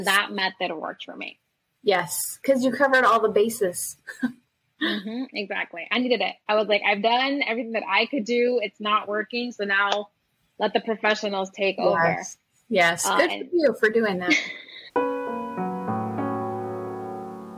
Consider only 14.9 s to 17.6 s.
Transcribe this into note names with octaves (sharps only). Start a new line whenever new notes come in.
C#4 B4
A#3
F#3
A2
C#4